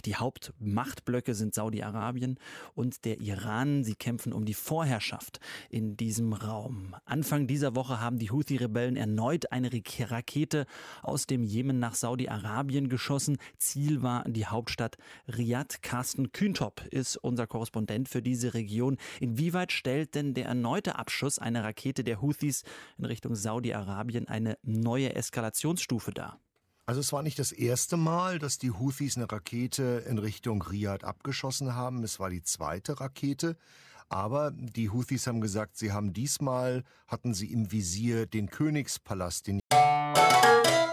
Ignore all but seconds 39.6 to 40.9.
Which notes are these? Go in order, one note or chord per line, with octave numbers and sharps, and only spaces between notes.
D3
E3 F#4 A4
F#4 B4
A#3 G#5
E4 F5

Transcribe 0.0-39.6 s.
Die Hauptmachtblöcke sind Saudi-Arabien und der Iran. Sie kämpfen um die Vorherrschaft in diesem Raum. Anfang dieser Woche haben die Houthi-Rebellen erneut eine Rakete aus dem Jemen nach Saudi-Arabien geschossen. Ziel war die Hauptstadt Riyadh. Carsten Kühntop ist unser Korrespondent für diese Region. Inwieweit stellt denn der erneute Abschuss einer Rakete der Houthis in Richtung Saudi-Arabien eine neue Eskalationsstufe dar? Also es war nicht das erste Mal, dass die Houthis eine Rakete in Richtung Riyadh abgeschossen haben. Es war die zweite Rakete. Aber die Houthis haben gesagt, sie haben diesmal, hatten sie im Visier den Königspalast, den